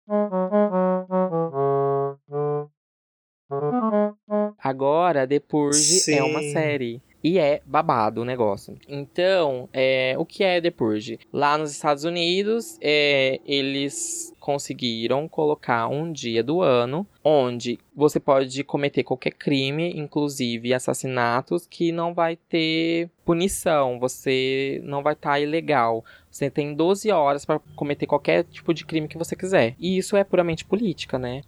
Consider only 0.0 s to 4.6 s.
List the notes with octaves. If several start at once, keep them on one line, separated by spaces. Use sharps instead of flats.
G#3
F#3
G#3
F#3
F#3
E3
C#3
D3
C#3
D3
B3
A3
G#3
G#3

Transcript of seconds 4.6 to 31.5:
Agora, The Purge Sim. é uma série. E é babado o negócio. Então, é, o que é The Purge? Lá nos Estados Unidos, é, eles conseguiram colocar um dia do ano onde você pode cometer qualquer crime, inclusive assassinatos, que não vai ter punição. Você não vai estar ilegal. Você tem 12 horas para cometer qualquer tipo de crime que você quiser. E isso é puramente política, né?